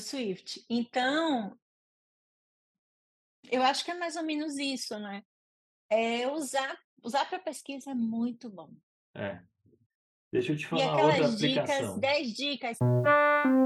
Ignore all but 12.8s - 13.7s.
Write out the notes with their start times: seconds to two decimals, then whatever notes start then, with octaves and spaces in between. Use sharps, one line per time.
12.81 B2
13.06 D4 D5
13.45 C4